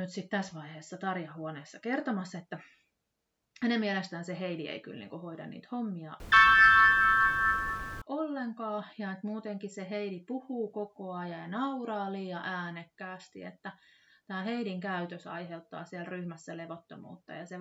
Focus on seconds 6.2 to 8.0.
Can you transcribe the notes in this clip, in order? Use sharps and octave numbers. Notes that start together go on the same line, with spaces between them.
C#6 E6 G6 A6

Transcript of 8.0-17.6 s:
ollenkaan, ja että muutenkin se Heidi puhuu koko ajan ja nauraa liian äänekkäästi, että tämä Heidin käytös aiheuttaa siellä ryhmässä levottomuutta, ja se